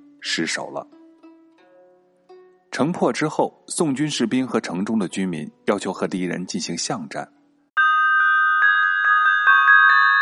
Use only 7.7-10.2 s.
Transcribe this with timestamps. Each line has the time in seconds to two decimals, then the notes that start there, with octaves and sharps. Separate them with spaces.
7.77 D#6 G6
8.20 F#6
8.62 D#6 G#6
8.83 G#6
9.05 D#6 G#6
9.26 G6
9.47 C#6 G6
9.68 G#6
9.89 G6 A6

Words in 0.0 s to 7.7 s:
失守了。城破之后，宋军士兵和城中的居民要求和敌人进行巷战，